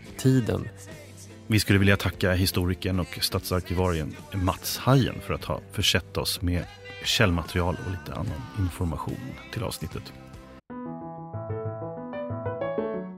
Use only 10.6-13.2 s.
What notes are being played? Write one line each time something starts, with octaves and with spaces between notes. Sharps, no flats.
B3
E3
E3
E3
A2
A2 A4
A2
E3 B4
B3
B3 D5
A2
A2 B4
E3 C#5
A3
F#3